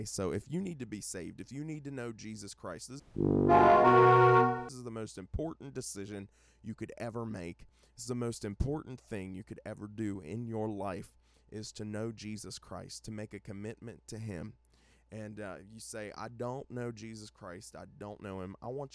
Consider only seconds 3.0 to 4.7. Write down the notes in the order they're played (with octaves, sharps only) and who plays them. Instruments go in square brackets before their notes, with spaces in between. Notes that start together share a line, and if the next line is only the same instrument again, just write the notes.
[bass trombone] G1
[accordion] B2 G#3 F4
[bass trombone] B2 [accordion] F#4 A#4